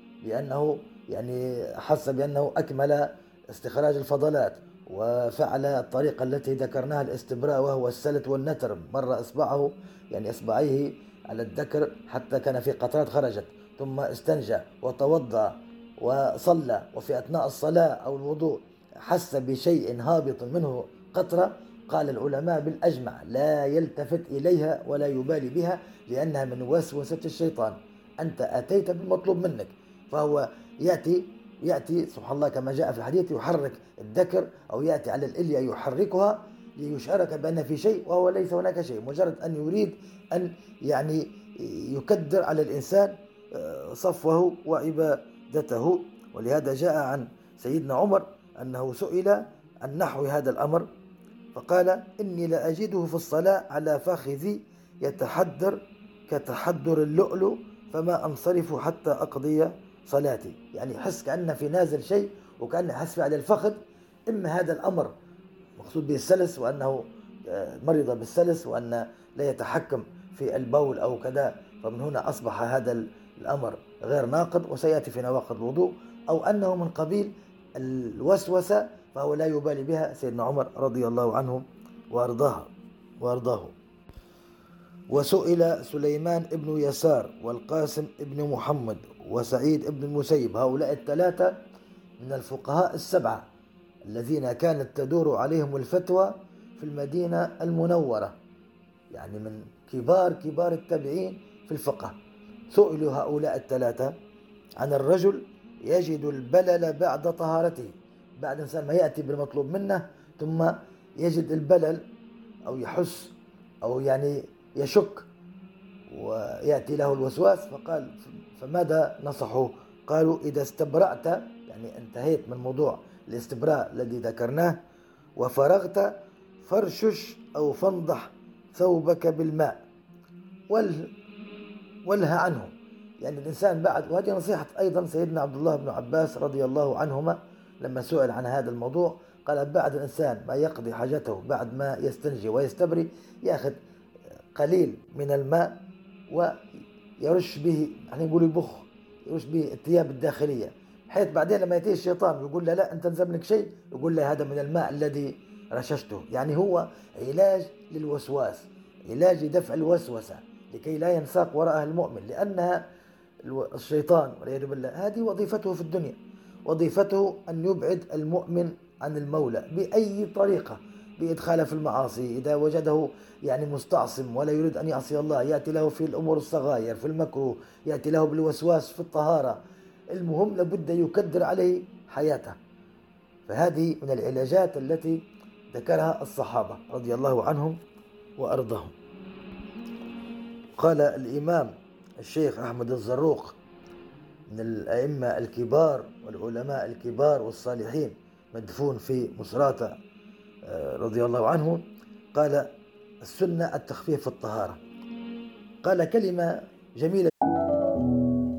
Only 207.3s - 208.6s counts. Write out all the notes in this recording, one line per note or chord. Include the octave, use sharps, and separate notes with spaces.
F#2 E3 F#5
E5
D5
C#5
E2 B2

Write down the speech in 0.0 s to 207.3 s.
لأنه يعني حس بأنه أكمل استخراج الفضلات وفعل الطريقة التي ذكرناها الاستبراء وهو السلت والنتر. مر إصبعه يعني إصبعيه على الذكر حتى كان في قطرات خرجت ثم استنجى وتوضأ وصلى. وفي أثناء الصلاة أو الوضوء حس بشيء هابط منه قطرة قال العلماء بالأجمع لا يلتفت إليها ولا يبالي بها لأنها من وسوسة الشيطان. أنت أتيت بالمطلوب منك فهو يأتي يأتي سبحان الله كما جاء في الحديث يحرك الذكر أو يأتي على الإلية يحركها ليشعرك بأن في شيء وهو ليس هناك شيء. مجرد أن يريد أن يعني يكدر على الإنسان آه، صفوه وعبادته. ولهذا جاء عن سيدنا عمر أنه سئل عن نحو هذا الأمر فقال إني لأجده في الصلاة على فخذي يتحدر كتحدر اللؤلؤ فما أنصرف حتى أقضي صلاتي. يعني حس كأن في نازل شيء وكأن حس على الفخذ. إما هذا الأمر مقصود به السلس وأنه آه، مرض بالسلس وأن لا يتحكم في البول أو كذا فمن هنا أصبح هذا الأمر غير ناقض وسيأتي في نواقض الوضوء. أو أنه من قبيل الوسوسة فهو لا يبالي بها سيدنا عمر رضي الله عنه وأرضاه وأرضاه. وسئل سليمان ابن يسار والقاسم ابن محمد وسعيد ابن المسيب. هؤلاء الثلاثة من الفقهاء السبعة الذين كانت تدور عليهم الفتوى في المدينة المنورة يعني من كبار كبار التابعين في الفقه. سئلوا هؤلاء الثلاثة عن الرجل يجد البلل بعد طهارته بعد إنسان ما يأتي بالمطلوب منه ثم يجد البلل أو يحس أو يعني يشك ويأتي له الوسواس فقال فماذا نصحه؟ قالوا إذا استبرأت يعني انتهيت من موضوع الاستبراء الذي ذكرناه وفرغت فرشش أو فانضح ثوبك بالماء. وله والها عنه. يعني الإنسان بعد وهذه نصيحة أيضا سيدنا عبد الله بن عباس رضي الله عنهما لما سئل عن هذا الموضوع. قال بعد الإنسان ما يقضي حاجته بعد ما يستنجي ويستبري يأخذ قليل من الماء ويرش به يعني نقول يبخ يرش به الثياب الداخلية بحيث بعدين لما يأتيه الشيطان يقول له لا أنت نزم لك شيء يقول له هذا من الماء الذي رششته. يعني هو علاج للوسواس علاج لدفع الوسوسة لكي لا ينساق وراءها المؤمن لأنها الشيطان والعياذ بالله هذه وظيفته في الدنيا. وظيفته أن يبعد المؤمن عن المولى بأي طريقة. بإدخاله في المعاصي إذا وجده يعني مستعصم ولا يريد أن يعصي الله يأتي له في الأمور الصغائر في المكروه يأتي له بالوسواس في الطهارة. المهم لابد يكدر عليه حياته. فهذه من العلاجات التي ذكرها الصحابة رضي الله عنهم وأرضهم قال الإمام الشيخ أحمد الزروق من الأئمة الكبار والعلماء الكبار والصالحين مدفون في مصراتة. رضي الله عنه قال السنة التخفيف في الطهارة. قال كلمة جميلة